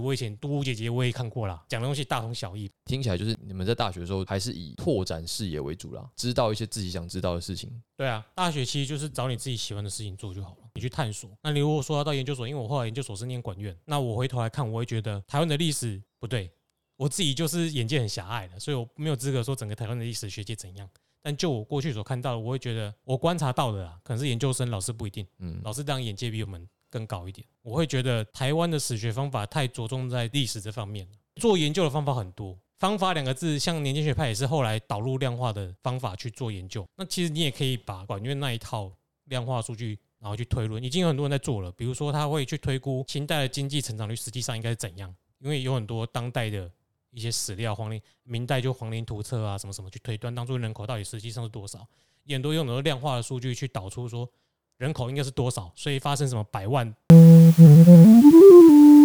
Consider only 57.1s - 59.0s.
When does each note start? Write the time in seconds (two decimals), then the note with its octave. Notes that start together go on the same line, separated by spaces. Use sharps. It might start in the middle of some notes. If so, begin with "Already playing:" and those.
Already playing: E3
57.57 E3
57.67 D3
57.76 E3
57.86 F3
57.96 E3
58.05 A3
58.14 A#3
58.23 D4
58.32 E4
58.41 G4
58.51 F4
58.61 E4
58.69 D4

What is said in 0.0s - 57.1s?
我以前嘟嘟姐姐我也看过啦，讲的东西大同小异。听起来就是你们在大学的时候还是以拓展视野为主啦，知道一些自己想知道的事情。对啊，大学其实就是找你自己喜欢的事情做就好了，你去探索。那你如果说要到研究所，因为我后来研究所是念管院，那我回头来看，我会觉得台湾的历史不对，我自己就是眼界很狭隘的，所以我没有资格说整个台湾的历史学界怎样。但就我过去所看到的，我会觉得我观察到的啊，可能是研究生老师不一定，嗯，老师当然眼界比我们更高一点。我会觉得台湾的史学方法太着重在历史这方面了。做研究的方法很多。方法两个字，像年轻学派也是后来导入量化的方法去做研究。那其实你也可以把管院那一套量化数据，然后去推论，已经有很多人在做了。比如说，他会去推估清代的经济成长率实际上应该是怎样，因为有很多当代的一些史料，黄陵、明代就黄陵图册啊，什么什么去推断当初人口到底实际上是多少，很多用很多量化的数据去导出说人口应该是多少，所以发生什么百万